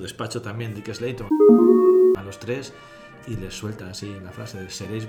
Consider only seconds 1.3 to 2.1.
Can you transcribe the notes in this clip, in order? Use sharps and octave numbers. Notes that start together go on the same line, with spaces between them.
D#4
G#4
A#3
F4
F#4